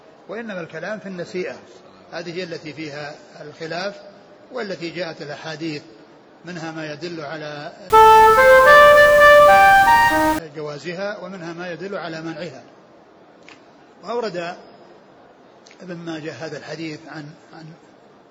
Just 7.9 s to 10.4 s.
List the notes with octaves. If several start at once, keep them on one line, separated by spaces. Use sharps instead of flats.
A4
C5
D5
D5
D5
G5
A#5
D#4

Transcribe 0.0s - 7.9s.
وإنما الكلام في النسيئة. هذه هي التي فيها الخلاف والتي جاءت الأحاديث. منها ما يدل على